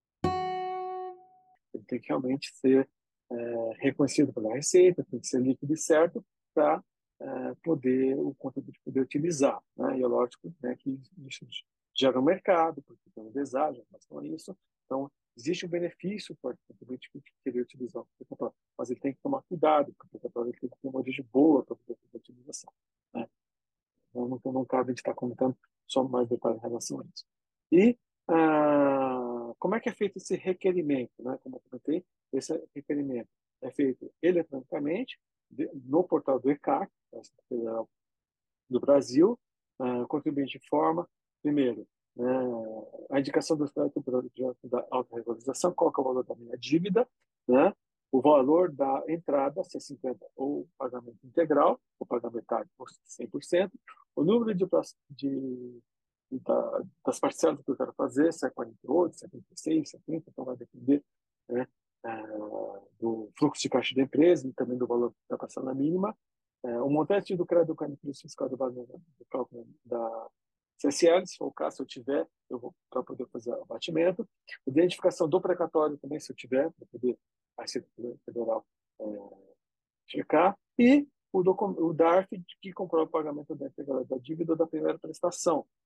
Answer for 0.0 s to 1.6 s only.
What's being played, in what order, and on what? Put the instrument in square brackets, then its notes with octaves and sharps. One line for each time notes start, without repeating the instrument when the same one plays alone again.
[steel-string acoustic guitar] F#4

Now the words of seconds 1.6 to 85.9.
Ele tem que realmente ser é, reconhecido pela Receita, tem que ser líquido e certo para é, poder o contribuinte poder utilizar. Né? E é lógico né, que isso gera um mercado, porque tem um desejo em relação a isso. Então, Existe um benefício para o contribuinte que querer utilizar o precatório, mas ele tem que tomar cuidado, porque o precatório tem que ter uma origem boa para poder fazer a utilização. Né? Então, não, não cabe a gente estar comentando só mais detalhes em relação a isso. E ah, como é que é feito esse requerimento? Né? Como eu comentei, esse requerimento é feito eletronicamente no portal do ECAC, Federal do Brasil. Ah, o contribuinte informa, primeiro, né, a indicação do crédito da autorregularização, qual é o valor da minha dívida, né, o valor da entrada, se é 50% ou pagamento integral, ou pagamento metade por 100%, o número de, de, da, das parcelas que eu quero fazer, se é 48, 76, 70, então vai depender né, uh, do fluxo de caixa da empresa e também do valor da parcela mínima. Uh, o montante do crédito do fiscal do, do cálculo da CSL, se for o caso, se eu tiver, eu vou para poder fazer o batimento. Identificação do precatório também, se eu tiver, para poder a Receita Federal é, checar. E o, o DARF, que comprova o pagamento da da dívida da primeira prestação,